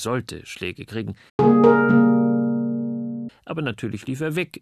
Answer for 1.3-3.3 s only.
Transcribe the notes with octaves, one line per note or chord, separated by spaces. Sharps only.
C#3 G3 A#3 G#4
A#4
C#3 G3 A#3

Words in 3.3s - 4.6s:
aber natürlich lief er weg,